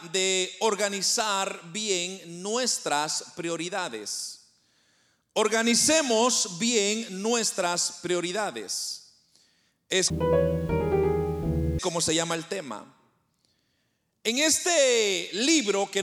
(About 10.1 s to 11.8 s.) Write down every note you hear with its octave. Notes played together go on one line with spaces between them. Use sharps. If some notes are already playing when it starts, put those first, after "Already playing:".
Already playing: E2 D#3 G3
B4
C#5
E2 D#3 G3 A#4
G#4
G4
G#4
D#2 C#3 E3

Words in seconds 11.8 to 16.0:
como se llama el tema. En este libro que